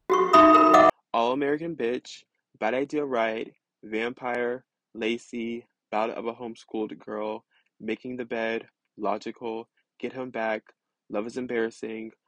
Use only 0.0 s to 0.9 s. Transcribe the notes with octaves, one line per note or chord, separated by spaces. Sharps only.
F#4 G4 C#6
D#4 F#4 E5 B5 D#6
A#4 B5
D#5 E5 F#5 D6 E6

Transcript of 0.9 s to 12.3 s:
All American Bitch, Bad Idea Right, Vampire, Lacy, Ballad of a Homeschooled Girl, Making the Bed, Logical, Get Him Back, Love is Embarrassing,